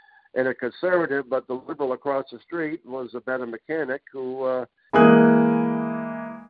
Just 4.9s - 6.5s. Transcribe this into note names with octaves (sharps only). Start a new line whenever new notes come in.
E3 G#3 A#3 G#5 D#6 F#6